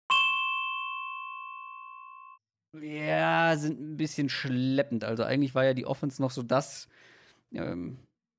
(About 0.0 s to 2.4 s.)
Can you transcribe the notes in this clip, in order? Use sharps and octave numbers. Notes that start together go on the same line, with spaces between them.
C6 C#6 E7 G7